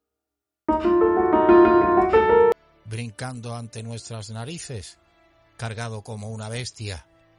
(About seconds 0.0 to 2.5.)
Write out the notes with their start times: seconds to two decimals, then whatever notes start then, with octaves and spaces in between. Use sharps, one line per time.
0.68 D#4
0.84 F4
1.01 A4
1.17 F#4
1.33 D#4
1.49 F4
1.65 F4
1.81 F4
1.97 F#4
2.13 A4
2.29 A#4